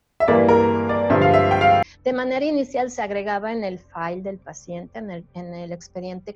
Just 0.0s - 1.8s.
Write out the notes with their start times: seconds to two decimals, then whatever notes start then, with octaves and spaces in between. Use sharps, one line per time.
0.20 E5
0.28 G2 E3 A#3 D5
0.48 A#4
0.89 D5
1.10 G2 D3 F3 E5
1.22 F5
1.34 E5
1.51 G5
1.61 F5